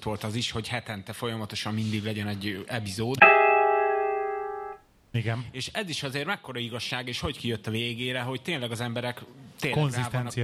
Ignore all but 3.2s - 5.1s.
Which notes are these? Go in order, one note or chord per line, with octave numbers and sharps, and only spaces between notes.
G4 G#4 D#5 E5 G#5